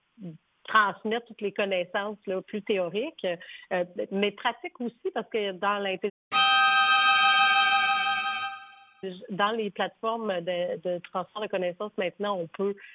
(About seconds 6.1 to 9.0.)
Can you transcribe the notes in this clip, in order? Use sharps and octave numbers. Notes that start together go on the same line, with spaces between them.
G5 D#6 E6 G6